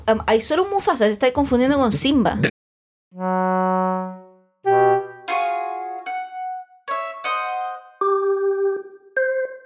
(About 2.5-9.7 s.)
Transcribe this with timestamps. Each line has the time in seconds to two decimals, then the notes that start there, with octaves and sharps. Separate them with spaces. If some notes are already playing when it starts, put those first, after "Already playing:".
3.14 F#3
4.66 B2 G4
5.28 F4 F#4 G#4 C#5
6.06 F#5
6.88 C#5 E5
7.24 C5 D#5 F#5
8.01 G4
9.17 C5